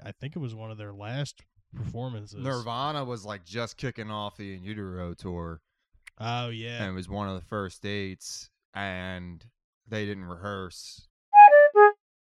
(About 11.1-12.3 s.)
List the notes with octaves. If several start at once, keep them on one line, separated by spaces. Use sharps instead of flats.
G#5
D5
G#4